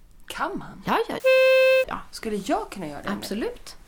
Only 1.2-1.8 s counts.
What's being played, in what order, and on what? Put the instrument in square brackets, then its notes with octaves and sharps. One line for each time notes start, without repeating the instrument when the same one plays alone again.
[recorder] C5